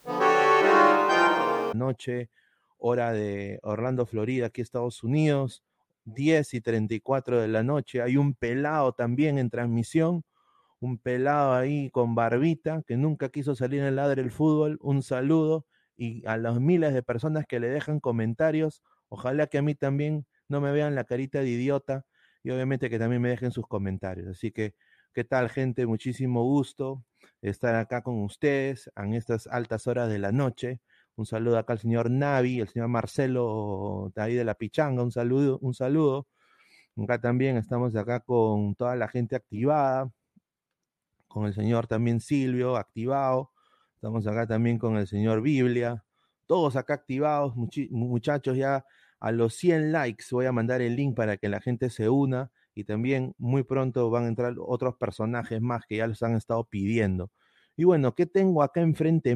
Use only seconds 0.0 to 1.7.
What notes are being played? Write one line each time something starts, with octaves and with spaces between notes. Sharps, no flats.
D3 F3 B3
D3 F#4 G4 A4 C#5
G3 G#3 D#4 F4 F#4
E3 F3 D#4 F4 G5 G6
C#3 A#3